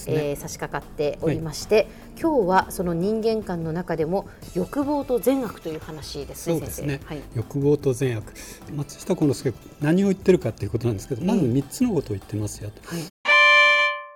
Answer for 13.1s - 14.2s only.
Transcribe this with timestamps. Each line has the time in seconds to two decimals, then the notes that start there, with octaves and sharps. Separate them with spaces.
13.25 D5 C6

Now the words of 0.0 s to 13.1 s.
えー差し掛かっておりまして、今日はその人間観の中でも欲望と善悪という話ですねそうですね、はい。欲望と善悪。松下幸之助何を言ってるかということなんですけど、まず3つのことを言ってますよと、はい。